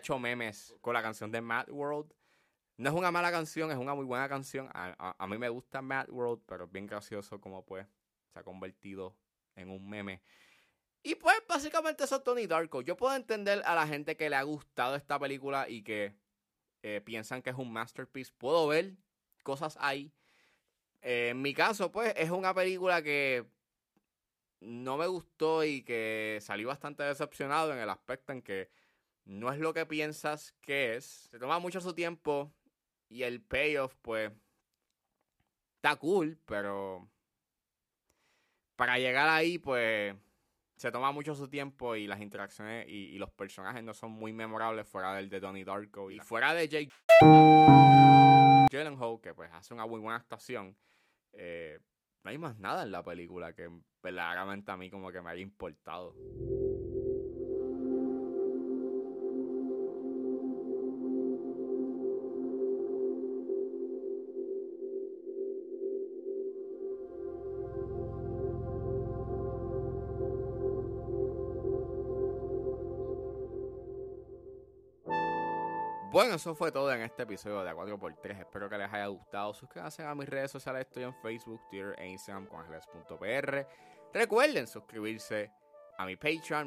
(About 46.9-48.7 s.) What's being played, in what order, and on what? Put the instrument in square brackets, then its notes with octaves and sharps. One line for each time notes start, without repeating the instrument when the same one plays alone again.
[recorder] E5
[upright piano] D#3 [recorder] G5
[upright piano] C#3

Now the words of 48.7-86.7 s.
Gyllenhaal, que pues hace una muy buena actuación. Eh, no hay más nada en la película que verdaderamente a mí como que me haya importado. Bueno, eso fue todo en este episodio de A4x3. Espero que les haya gustado. Suscríbanse a mis redes sociales. Estoy en Facebook, Twitter e Instagram con Angeles.pr. Recuerden suscribirse a mi Patreon.